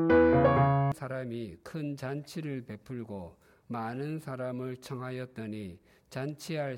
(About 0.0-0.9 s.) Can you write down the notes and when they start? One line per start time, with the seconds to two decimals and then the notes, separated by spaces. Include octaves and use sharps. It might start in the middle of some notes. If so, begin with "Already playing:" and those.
Already playing: E3
0.09 E2 B4
0.33 C#3
0.44 C#5
0.56 C#3